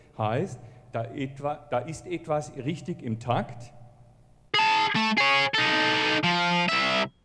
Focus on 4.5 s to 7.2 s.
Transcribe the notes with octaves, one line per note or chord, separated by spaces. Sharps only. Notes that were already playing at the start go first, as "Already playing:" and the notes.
G#4 A5
A3
G#4 C#5
D#4 A4
F3
C2 E5